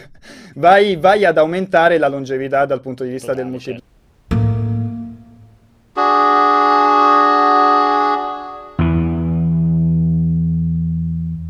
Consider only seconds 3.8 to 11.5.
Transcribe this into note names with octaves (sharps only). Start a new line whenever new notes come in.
A2 A#3
D4 F#4 G#4
E2 E3